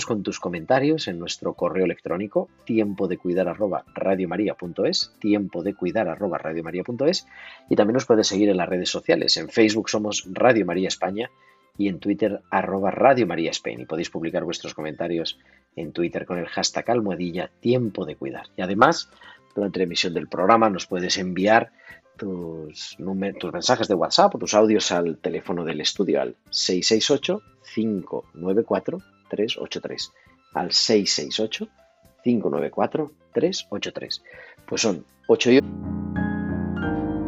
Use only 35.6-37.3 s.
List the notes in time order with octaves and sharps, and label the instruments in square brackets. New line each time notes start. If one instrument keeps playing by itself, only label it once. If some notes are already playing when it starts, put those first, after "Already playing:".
Already playing: [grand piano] F2 D3 G#3
F2 D3 G#3
F2 D3 G#3 G#5 G#6
F2 D3 G#3
F6
G#1 G#2 D#3 A#3 D4 G5 G6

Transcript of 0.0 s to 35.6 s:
con tus comentarios en nuestro correo electrónico tiempo de cuidar arroba radiomaria.es, tiempo de cuidar arroba radiomaria.es y también nos puedes seguir en las redes sociales. En Facebook somos Radio María España y en Twitter arroba Radio María España y podéis publicar vuestros comentarios en Twitter con el hashtag almohadilla tiempo de cuidar. Y además, durante la emisión del programa nos puedes enviar tus, tus mensajes de WhatsApp o tus audios al teléfono del estudio al 668 594 383 al 668 594-383. Pues son 8 y